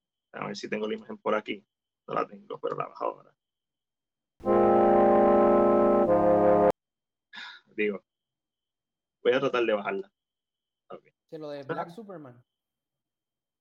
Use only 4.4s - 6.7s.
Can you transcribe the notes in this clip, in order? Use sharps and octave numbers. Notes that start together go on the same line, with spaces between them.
A#2 G#3 C4
G#2 F3 G#3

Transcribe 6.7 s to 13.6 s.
Digo, voy a tratar de bajarla. Ok. Sí, lo de Black Superman.